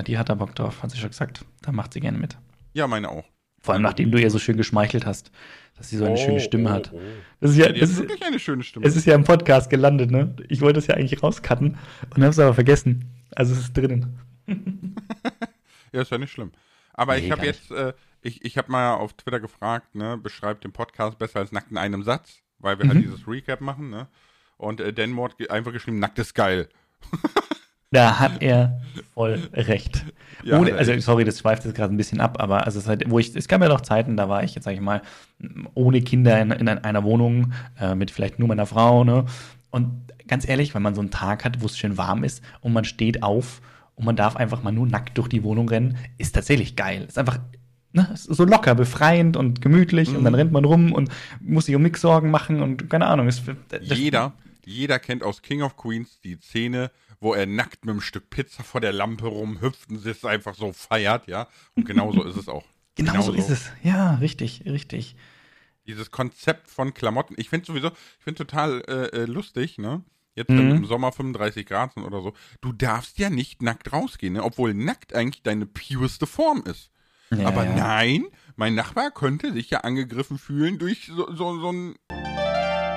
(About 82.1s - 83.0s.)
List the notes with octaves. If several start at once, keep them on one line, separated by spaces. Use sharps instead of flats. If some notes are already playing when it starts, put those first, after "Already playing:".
Already playing: D2 D3 F3 G5 A5
G5
D5
E5
F5
G5
A5